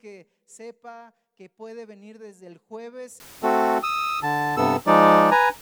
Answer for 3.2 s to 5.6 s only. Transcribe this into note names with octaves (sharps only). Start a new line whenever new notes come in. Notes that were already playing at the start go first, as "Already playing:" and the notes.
A3 C4 F#4 A4
D#6 E6
D3 A5
G2 C3 B3 A4 E6
F3 G#3 D#4 D5
B4 G#5 A#5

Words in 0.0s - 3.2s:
que sepa que puede venir desde el jueves